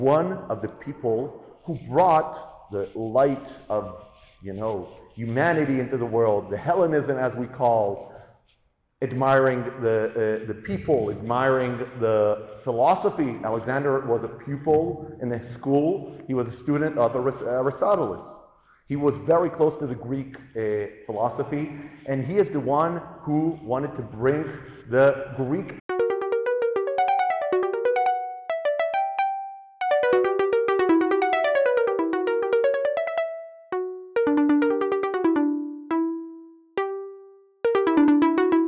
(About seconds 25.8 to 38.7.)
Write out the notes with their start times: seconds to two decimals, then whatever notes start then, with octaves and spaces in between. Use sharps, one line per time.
25.89 F#4
25.99 A#4
26.10 G4
26.21 G4
26.32 A#4
26.46 B4
26.62 A#4
26.76 G4
26.87 C#5
26.98 F#5
27.08 G5
27.19 F#5
27.30 E5
27.42 D5
27.53 F#4
27.63 G4
27.73 A#4
27.85 B4
27.96 F#5
28.06 F#5
28.50 E5
28.65 D5
28.79 E5
28.94 G5
29.19 G5
29.81 F#5
29.91 D5
30.03 B4
30.13 F#4
30.24 G4
30.39 G4
30.53 A#4
30.68 G4
30.79 F#4
30.89 E4
31.01 F#4
31.11 G4
31.22 F#5
31.33 E5
31.44 D5
31.55 C#5
31.66 B4
31.77 A#4
31.87 G4
31.99 E4
32.13 F#4
32.27 A#4
32.43 G4
32.53 A#4
32.64 C#5
32.74 C#5
32.85 D5
32.97 E5
33.07 E5
33.18 E5
33.72 F#4
34.16 A#4
34.27 D4
34.37 D4
34.49 D4
34.62 A#4
34.70 G4
34.81 G4
34.92 G4
35.03 G4
35.14 F#4
35.24 E4
35.36 D4
35.91 E4
36.78 G4
37.65 A#4
37.75 G4
37.87 E4
37.97 D4
38.08 D4
38.22 E4
38.38 F#4
38.52 E4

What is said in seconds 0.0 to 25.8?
one of the people who brought the light of, you know, humanity into the world, the Hellenism as we call, admiring the, uh, the people, admiring the philosophy. Alexander was a pupil in the school. He was a student of Aristotle. He was very close to the Greek uh, philosophy, and he is the one who wanted to bring the Greek